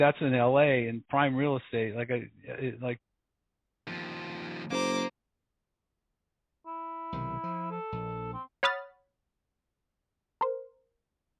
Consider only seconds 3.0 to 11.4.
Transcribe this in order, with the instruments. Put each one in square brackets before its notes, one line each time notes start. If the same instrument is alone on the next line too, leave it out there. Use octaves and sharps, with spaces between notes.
[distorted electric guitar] D#2 F3
[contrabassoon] F#1 [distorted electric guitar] A#3 A#5 [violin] C5 D6
[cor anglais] E4
[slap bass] B1 C3 D#3
F3
[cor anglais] A4
[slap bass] A#1
[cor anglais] C4
[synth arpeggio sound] C#5 F#5 B5 D#6 F6 A6
A#4 C5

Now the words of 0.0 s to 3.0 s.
that's in LA in prime real estate like a like